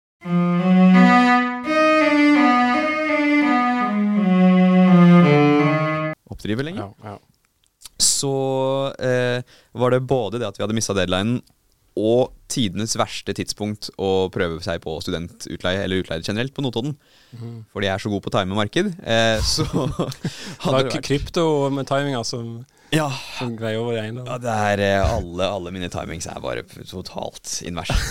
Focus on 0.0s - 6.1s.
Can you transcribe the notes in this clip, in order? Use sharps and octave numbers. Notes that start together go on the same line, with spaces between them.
F3
F#3
B3
D#4
D4
B3
D#4
D4
B3
G#3
F#3
F3
D3
D#3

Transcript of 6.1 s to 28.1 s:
oppdrive lenger, Ja, ja. så eh, var det både det at vi hadde mista deadlinen, og tidenes verste tidspunkt å prøve seg på studentutleie, eller utleie generelt, på Notodden. Mm. For de er så gode på å time marked. Eh, så hadde det vært krypto med timinga som, Ja, som greier over eiendom. Ja, det er eh, alle, alle mine timings er bare totalt invers.